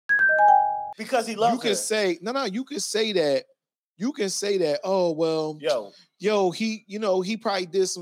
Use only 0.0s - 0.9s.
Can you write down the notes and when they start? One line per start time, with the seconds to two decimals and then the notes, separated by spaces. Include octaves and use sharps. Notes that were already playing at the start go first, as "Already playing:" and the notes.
0.09 G#6
0.19 G6
0.29 D#5
0.39 G#5
0.48 G5